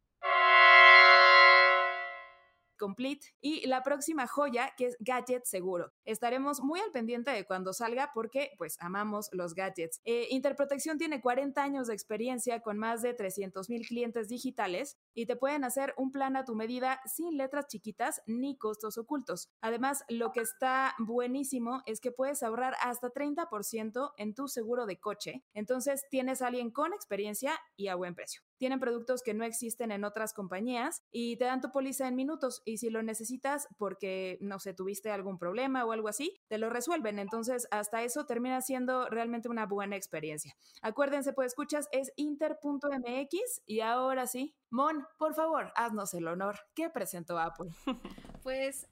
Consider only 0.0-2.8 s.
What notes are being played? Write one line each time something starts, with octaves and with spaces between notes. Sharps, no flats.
F#4 C#5 E5 F5 C6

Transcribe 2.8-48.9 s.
Complete y la próxima joya que es Gadget Seguro. Estaremos muy al pendiente de cuando salga porque pues amamos los gadgets. Eh, Interprotección tiene 40 años de experiencia con más de 300 mil clientes digitales y te pueden hacer un plan a tu medida sin letras chiquitas ni costos ocultos. Además, lo que está buenísimo es que puedes ahorrar hasta 30% en tu seguro de coche. Entonces, tienes a alguien con experiencia y a buen precio. Tienen productos que no existen en otras compañías y te dan tu póliza en minutos y si lo necesitas porque, no sé, tuviste algún problema o algo así, te lo resuelven. Entonces, hasta eso termina siendo realmente una buena experiencia. Acuérdense, pues escuchas, es inter.mx y ahora sí, Mon, por favor, haznos el honor. ¿Qué presentó Apple? Pues